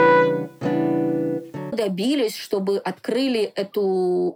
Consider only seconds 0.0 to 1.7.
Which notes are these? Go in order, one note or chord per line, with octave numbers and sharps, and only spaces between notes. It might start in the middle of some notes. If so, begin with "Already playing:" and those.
Already playing: C#3 E3 G3 B3 D4 B4
C#3 E3 G3 B3 D4
D3 F#3